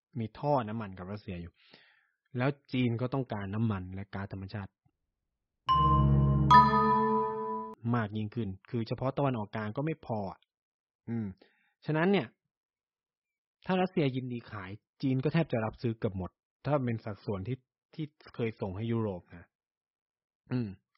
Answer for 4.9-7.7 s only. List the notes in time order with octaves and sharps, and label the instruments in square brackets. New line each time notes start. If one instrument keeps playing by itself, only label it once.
[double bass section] C#2 D#3 [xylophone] C6
[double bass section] A3 [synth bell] B5 [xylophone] D#6 A6